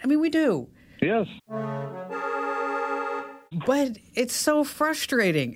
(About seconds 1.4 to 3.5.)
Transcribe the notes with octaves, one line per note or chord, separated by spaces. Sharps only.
C#3 A3
F#3
C#4 G#4 A#4 A5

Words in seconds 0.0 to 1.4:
I mean, we do. Yes.